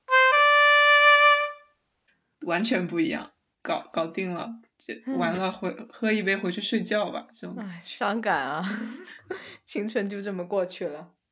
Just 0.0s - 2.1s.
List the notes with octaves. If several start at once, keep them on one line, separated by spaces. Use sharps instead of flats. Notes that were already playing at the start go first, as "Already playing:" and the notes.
C5
D5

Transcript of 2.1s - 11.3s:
完全不一样，搞搞定了，就完了回喝一杯回去睡觉吧，这种唉，伤感啊，青春就这么过去了。